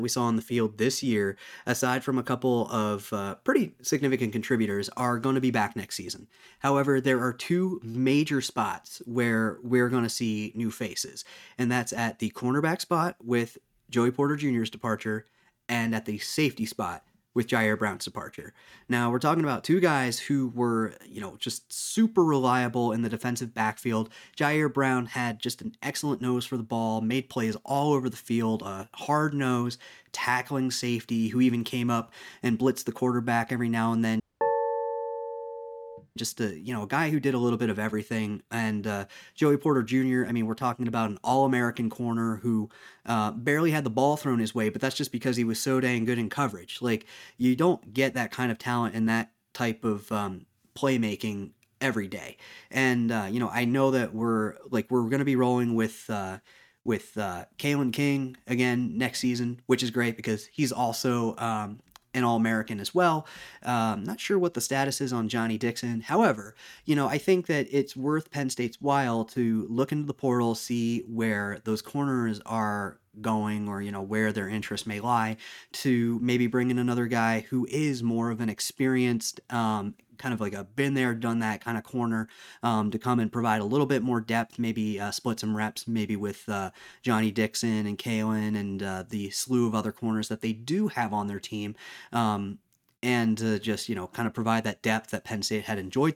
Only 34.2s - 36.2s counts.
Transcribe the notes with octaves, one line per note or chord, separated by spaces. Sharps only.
A#4 C#5 A5